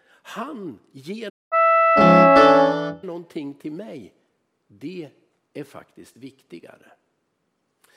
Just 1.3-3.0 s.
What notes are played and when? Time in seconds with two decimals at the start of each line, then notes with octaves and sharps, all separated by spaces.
1.53 E5
1.97 G#2 F3 C#4
2.36 E3 D4 A4